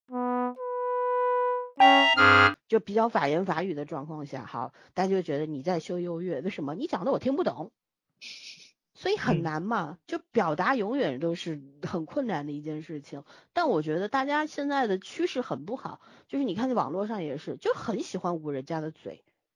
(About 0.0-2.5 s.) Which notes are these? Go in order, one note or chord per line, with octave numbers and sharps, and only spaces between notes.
B3
B4
C#4 E5 G5 A#5
G2 C4 G#4 F6